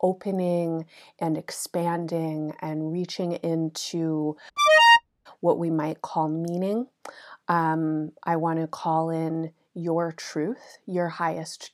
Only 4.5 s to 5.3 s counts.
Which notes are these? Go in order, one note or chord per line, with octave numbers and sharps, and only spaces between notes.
D6
D#5
A#5